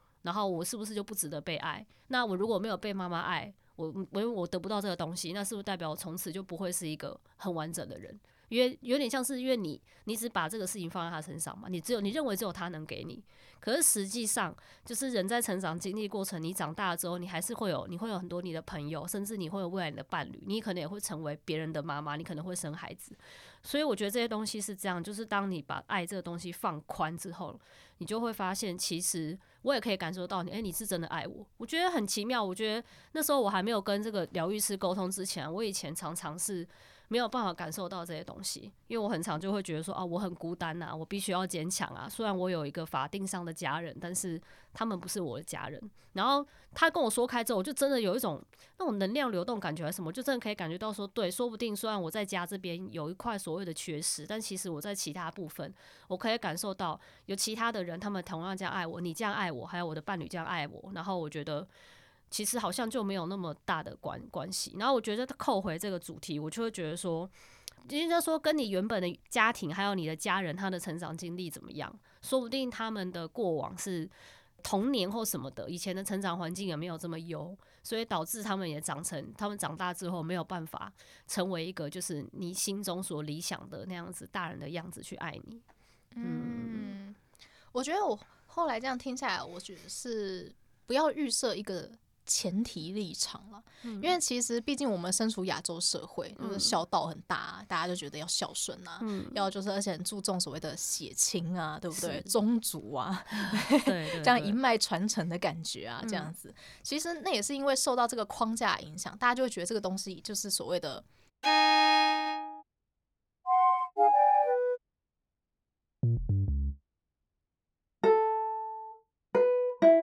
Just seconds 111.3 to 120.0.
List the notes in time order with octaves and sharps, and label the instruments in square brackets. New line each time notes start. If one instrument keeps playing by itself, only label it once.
[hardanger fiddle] D#4 G#5
[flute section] F#5 C6
[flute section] D#4 G#4 F5 [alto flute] G#5
[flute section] D5 G5
[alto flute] B4
[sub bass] A#2
E1
G2
C#2
[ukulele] A4
B4
E4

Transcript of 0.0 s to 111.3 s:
然后我是不是就不值得被爱？那我如果没有被妈妈爱，我我我得不到这个东西，那是不是代表我从此就不会是一个很完整的人？因为有点像是因为你，你只把这个事情放在他身上嘛，你只有你认为只有他能给你，可是实际上就是人在成长经历过程，你长大了之后，你还是会有，你会有很多你的朋友，甚至你会有未来你的伴侣，你可能也会成为别人的妈妈，你可能会生孩子，所以我觉得这些东西是这样，就是当你把爱这个东西放宽之后，你就会发现，其实我也可以感受到你，诶，你是真的爱我，我觉得很奇妙。我觉得那时候我还没有跟这个疗愈师沟通之前，我以前常常是。没有办法感受到这些东西，因为我很常就会觉得说啊，我很孤单呐，我必须要坚强啊。虽然我有一个法定上的家人，但是他们不是我的家人。然后他跟我说开之后，我就真的有一种那种能量流动感觉，什么，就真的可以感觉到说，对，说不定虽然我在家这边有一块所谓的缺失，但其实我在其他部分，我可以感受到有其他的人，他们同样这样爱我，你这样爱我，还有我的伴侣这样爱我。然后我觉得。其实好像就没有那么大的关关系。然后我觉得他扣回这个主题，我就会觉得说，应该说跟你原本的家庭还有你的家人他的成长经历怎么样，说不定他们的过往是童年或什么的，以前的成长环境也没有这么优，所以导致他们也长成，他们长大之后没有办法成为一个就是你心中所理想的那样子大人的样子去爱你。嗯，我觉得我后来这样听下来，我觉得是不要预设一个。前提立场了，因为其实毕竟我们身处亚洲社会，就是孝道很大，大家就觉得要孝顺啊，要就是而且很注重所谓的血亲啊，对不对？宗族啊，这样一脉传承的感觉啊，这样子，其实那也是因为受到这个框架影响，大家就会觉得这个东西就是所谓的。